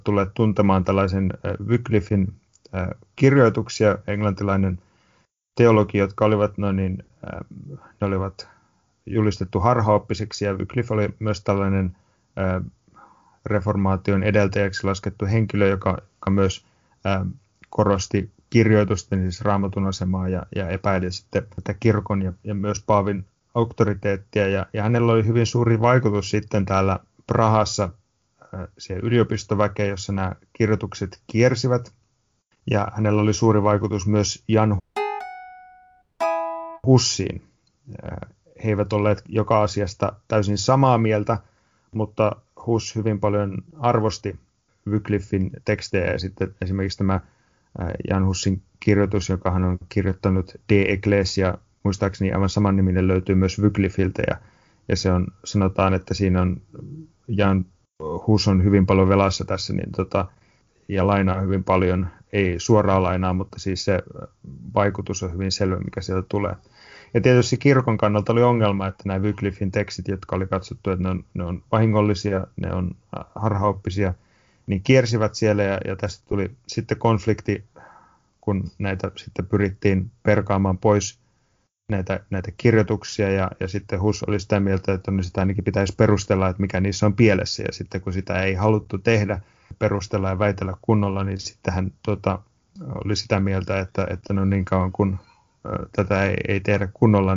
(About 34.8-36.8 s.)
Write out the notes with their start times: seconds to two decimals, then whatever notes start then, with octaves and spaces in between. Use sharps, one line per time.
34.96 G#4 G5 A5
35.20 F#5
36.20 E4 G#5 D#6